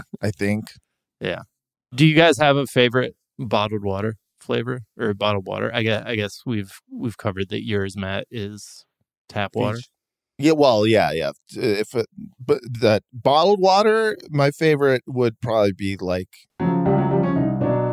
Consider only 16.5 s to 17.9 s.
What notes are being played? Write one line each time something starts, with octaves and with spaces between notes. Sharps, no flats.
C#3 F3 F#3
C#2 G3
F#3
C#3 F3 G3
C#4
C2 D#4
B2 F#3 D4